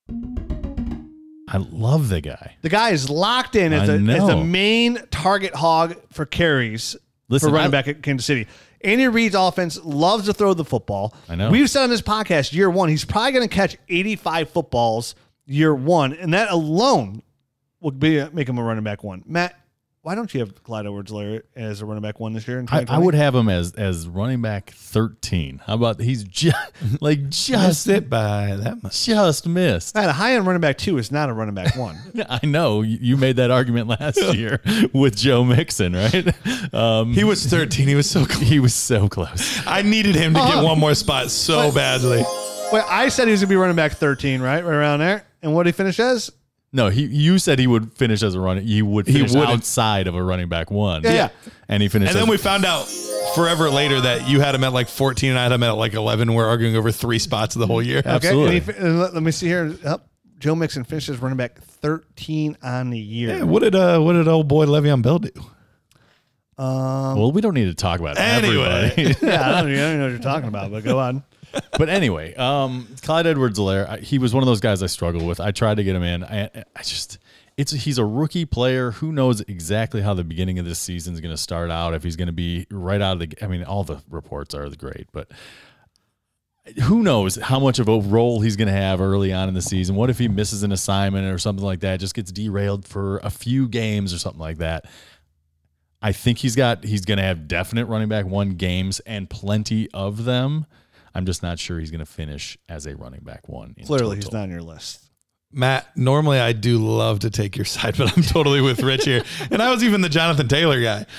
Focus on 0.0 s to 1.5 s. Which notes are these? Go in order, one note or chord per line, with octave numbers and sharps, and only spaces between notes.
A#3
B3
E4
D#4
C#4
B3
C#4
D#4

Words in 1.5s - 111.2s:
I love the guy. The guy is locked in as, I a, as know. the main target hog for carries Listen, for running I- back at Kansas City. Andy Reid's offense loves to throw the football. I know. We've said on this podcast year one, he's probably going to catch 85 footballs year one, and that alone will be make him a running back one. Matt, why don't you have Clyde Edwards-Helaire as a running back one this year? In I, I would have him as as running back thirteen. How about he's just like Just just it by that much. just missed. Matt, a high end running back two is not a running back one. I know you you made that argument last year with Joe Mixon, right? Um, He was 13. He was so close. he was so close. I needed him to Uh-huh. get one more spot so badly. Wait, I said he was going to be running back 13, right? Right around there. And what did he finish as? No, he you said he would finish as a running. He would finish wouldn't. outside of a running back one. Yeah, yeah. and he finished. And then as- we found out forever later that you had him at like 14 and I had him at like 11. We're arguing over three spots the whole year. Absolutely. Okay. And he, and let, let me see here. Oh, Joe Mixon finishes running back 13 on the year. Yeah, what did uh what did old boy Le'Veon Bell do? Um, well, we don't need to talk about Anyway. everybody. yeah, I don't, I don't know what you're talking about, but go on. But anyway, um, Clyde Edwards-Helaire, he was one of those guys I struggled with. I tried to get him in. I, I just, it's he's a rookie player. Who knows exactly how the beginning of this season is going to start out? If he's going to be right out of the, I mean, all the reports are great, but who knows how much of a role he's going to have early on in the season? What if he misses an assignment or something like that? Just gets derailed for a few games or something like that. I think he's got he's going to have definite running back one games and plenty of them. I'm just not sure he's going to finish as a running back one. in Clearly, he's not on your list. Matt, normally I do love to take your side, but I'm totally with Rich here. And I was even the Jonathan Taylor guy.